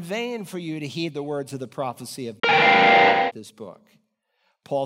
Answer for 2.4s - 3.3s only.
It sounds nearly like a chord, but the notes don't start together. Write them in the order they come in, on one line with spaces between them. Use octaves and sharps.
A#4 G#5 G5 B4 F5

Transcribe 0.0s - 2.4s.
vain for you to heed the words of the prophecy of